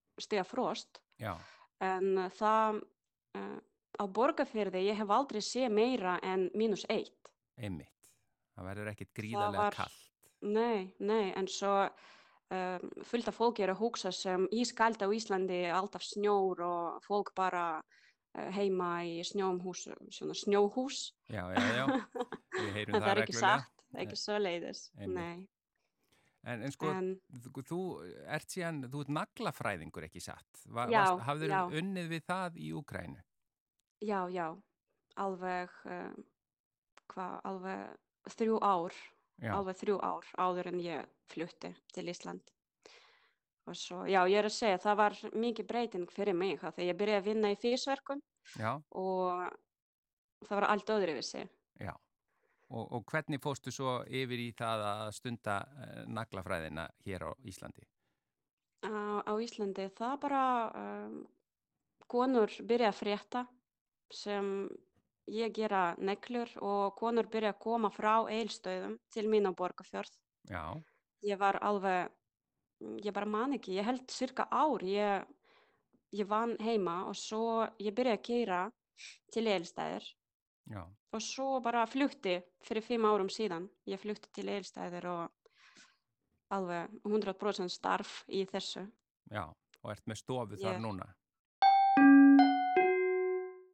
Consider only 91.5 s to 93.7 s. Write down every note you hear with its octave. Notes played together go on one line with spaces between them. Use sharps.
G5
C#4
F#5
F#4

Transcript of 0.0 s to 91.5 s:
stiga frost. Já, En uh, það uh, á borgarfyrði, ég hef aldrei séð meira en mínus eitt. einmitt. Það verður ekkit gríðarlega var- kallt. Nei, nei, en svo um, fullt af fólki er að hugsa sem ískalt á Íslandi, alltaf snjór og fólk bara heima í snjómhús, svona snjóhús. Já, já, já, við heyrum En það það er ekki reglulega. satt, ekki svo leiðis, Einmitt. nei. En, en sko, En þú, ert síðan, þú ert naglafræðingur ekki satt. Va, Já, varst, hafður já. unnið við það í Úkrænu? já, já, alveg, uh, hvað, alveg þrjú ár, Já, alveg þrjú ár áður en ég flutti til Ísland. Og svo, já, ég er að segja, það var mikið breyting fyrir mig, af því ég byrjaði að vinna í físverkum já, og það var allt öðruvísi. já. Og, og hvernig fóstu svo yfir í það að stunda uh, naglafræðina hér á Íslandi? Á, á Íslandi það bara um, konur byrja að frétta sem ég gera neglur og konur byrja að koma frá eilstöðum til mín á Borgarfjörð. Já, Ég var alveg, ég bara man ekki, ég held cirka ár, ég, ég vann heima og svo ég byrja að keira til eilstæðir Já, og svo bara flutti fyrir fimm árum síðan. Ég flutti til Eilstæðir og alveg 100% starf í þessu. já, og ert með stofu þar Ég- núna.